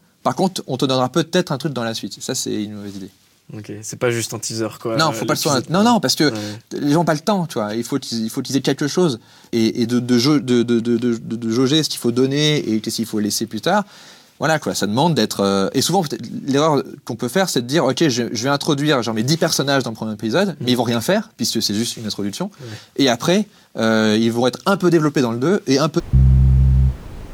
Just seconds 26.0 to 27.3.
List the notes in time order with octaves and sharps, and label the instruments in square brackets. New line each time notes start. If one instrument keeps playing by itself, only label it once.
[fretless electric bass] C2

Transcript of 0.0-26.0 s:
par contre, on te donnera peut-être un truc dans la suite. Ça, c'est une mauvaise idée. Ok, c'est pas juste un teaser quoi. non, faut pas le soit. l'épisode. Non, non, parce que Ouais. les gens n'ont pas le temps, tu vois. Il faut il faut quelque chose et, et de, de, jau- de, de, de, de- de jauger ce qu'il faut donner et qu'est-ce qu'il faut laisser plus tard. Voilà, quoi. Ça demande d'être. euh, Et souvent, l'erreur qu'on peut faire, c'est de dire Ok, je, je vais introduire genre mes 10 personnages dans le premier épisode, mais ils vont rien faire, puisque c'est juste une introduction. Et après, euh, ils vont être un peu développés dans le 2 et un peu